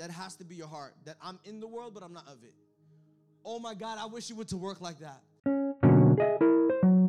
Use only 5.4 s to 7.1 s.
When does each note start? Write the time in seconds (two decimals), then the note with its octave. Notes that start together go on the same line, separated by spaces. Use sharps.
5.46 C#4
5.83 B2 D3 F#3 A#3 C#4
6.18 G#4 D#5 E5
6.41 E4 A#4
6.70 C5
6.83 F#3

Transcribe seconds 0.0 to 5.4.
That has to be your heart. That I'm in the world, but I'm not of it. Oh my God, I wish you would to work like that.